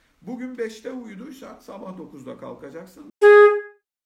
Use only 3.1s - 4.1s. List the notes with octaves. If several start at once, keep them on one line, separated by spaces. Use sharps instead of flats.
G#4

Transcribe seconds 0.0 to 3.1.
Bugün 5'te uyuduysan sabah 9'da kalkacaksın.